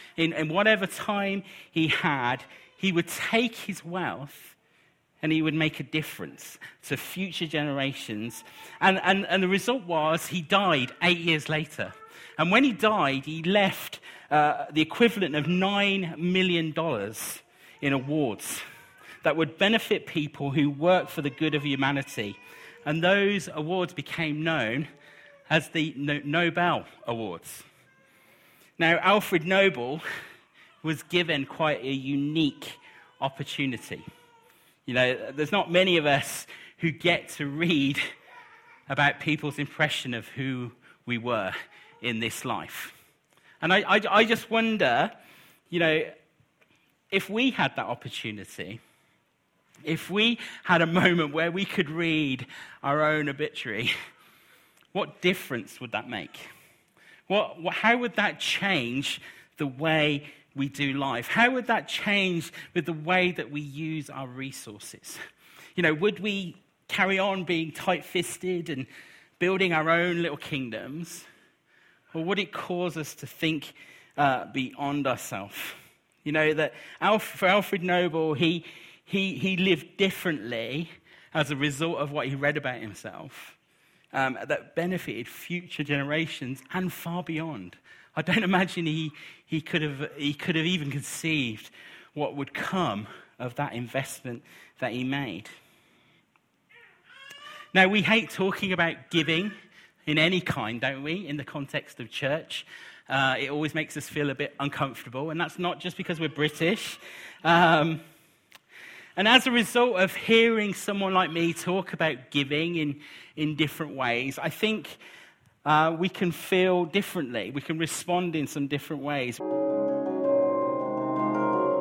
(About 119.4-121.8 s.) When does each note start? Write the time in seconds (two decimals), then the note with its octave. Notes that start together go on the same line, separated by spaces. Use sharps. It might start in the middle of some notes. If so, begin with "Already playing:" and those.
Already playing: F#3 D#4 G#4
119.51 C#3
119.70 G#3
119.88 C#3 C#5
120.06 F#3
120.24 A#2 C5
120.42 F#3
120.61 C3 D#5
120.79 D#3 G#3
120.97 C3
121.16 F3 G#3 C5
121.34 C#3 A#4
121.53 F#3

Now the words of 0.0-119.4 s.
in, in whatever time he had, he would take his wealth and he would make a difference to future generations. And, and, and the result was he died eight years later. And when he died, he left uh, the equivalent of $9 million in awards that would benefit people who work for the good of humanity. And those awards became known as the Nobel Awards. Now, Alfred Nobel was given quite a unique opportunity. You know, there's not many of us who get to read about people's impression of who we were in this life. And I, I, I just wonder, you know, if we had that opportunity, if we had a moment where we could read our own obituary, what difference would that make? What, what, how would that change the way we do life? How would that change with the way that we use our resources? You know, would we carry on being tight fisted and building our own little kingdoms? Or would it cause us to think uh, beyond ourselves? You know, that for Alfred Nobel, he, he, he lived differently as a result of what he read about himself um, that benefited future generations and far beyond. I don't imagine he, he, could have, he could have even conceived what would come of that investment that he made. Now, we hate talking about giving in any kind, don't we, in the context of church. Uh, it always makes us feel a bit uncomfortable, and that's not just because we're British. Um, and as a result of hearing someone like me talk about giving in, in different ways, I think uh, we can feel differently. We can respond in some different ways.